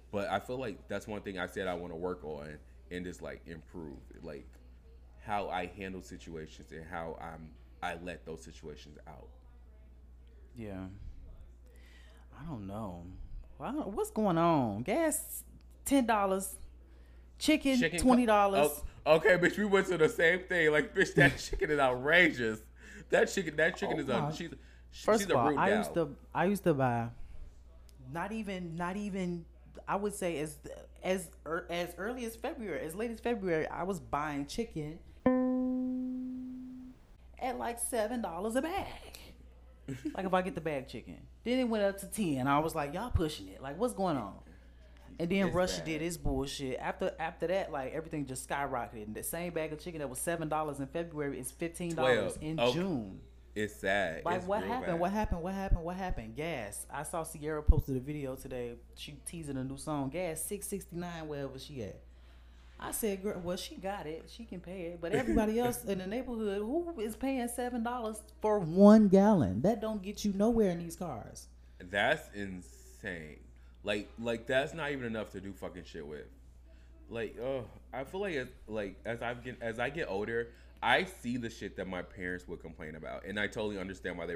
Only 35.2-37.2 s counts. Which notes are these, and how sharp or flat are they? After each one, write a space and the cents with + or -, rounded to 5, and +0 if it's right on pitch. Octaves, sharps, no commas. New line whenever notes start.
C4 -45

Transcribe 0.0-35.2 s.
But I feel like that's one thing I said I want to work on and just like improve, like how I handle situations and how I'm I let those situations out. Yeah. I don't know. Well, I don't- what's going on? Gas ten dollars. Chicken, Chicken twenty dollars. Oh, okay, bitch, we went to the same thing. Like, bitch, that chicken is outrageous. That chicken, that chicken Oh is a she's First she's of a all, I used to I used to buy not even not even I would say as as as early as February, as late as February, I was buying chicken